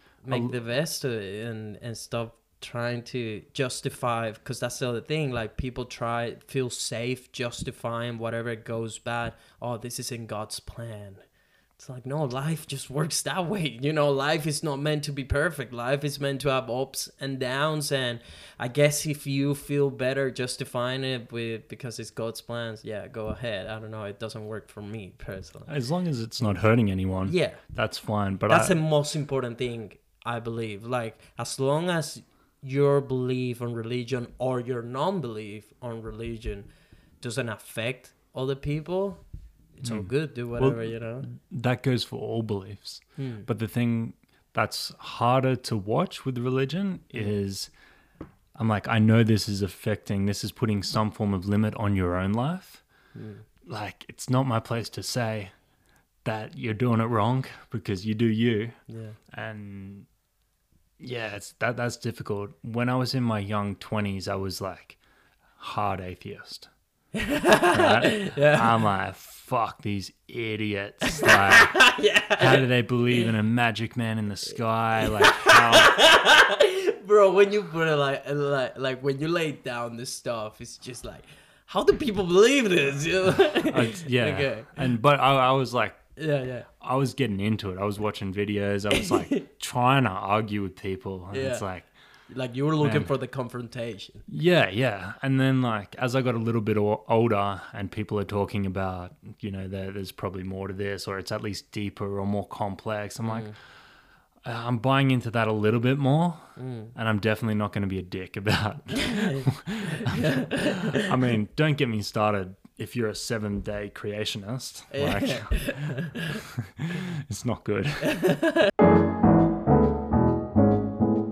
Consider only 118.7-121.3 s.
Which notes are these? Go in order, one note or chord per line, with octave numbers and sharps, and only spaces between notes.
F#2 E3 A3 D4 G#4
G#1 G#2 E3
D2 D3 G#3 B3
E2 B2 G#3
G#1 G#2 G#3 C#4
A2 G#3 B3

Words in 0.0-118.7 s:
make a- the best of it and and stop trying to justify because that's the other thing like people try feel safe justifying whatever goes bad oh this is in god's plan it's like no life just works that way. You know life is not meant to be perfect. Life is meant to have ups and downs. And i guess if you feel better justifying it with because it's god's plans yeah go ahead. I don't know. It doesn't work for me personally. As long as it's not hurting anyone, yeah. that's fine. But that's I, the most important thing i believe. Like as long as your belief on religion or your non-belief on religion doesn't affect other people, it's all hmm. good. Do whatever you know. that goes for all beliefs. Hmm. But the thing that's harder to watch with religion hmm. is I'm like, I know this is affecting, this is putting some form of limit on your own life. Hmm. Like, it's not my place to say that you're doing it wrong because you do you. Yeah. And yeah, it's that that's difficult. When I was in my young 20s, I was like hard atheist. right? I'm like, fuck these idiots. Like, how do they believe in a magic man in the sky? Like, how? Bro, when you put it like like like when you lay down this stuff, it's just like, how do people believe this? I- uh, yeah. Okay. And but I, I was like, yeah, yeah. I was getting into it. I was watching videos. I was like trying to argue with people. And it's like, Like you were looking Man. for the confrontation. Yeah, yeah. And then, like, as I got a little bit older and people are talking about, you know, there, there's probably more to this or it's at least deeper or more complex, I'm like, uh, I'm buying into that a little bit more. And I'm definitely not going to be a dick about I mean, don't get me started if you're a seven day creationist. Like, it's not good.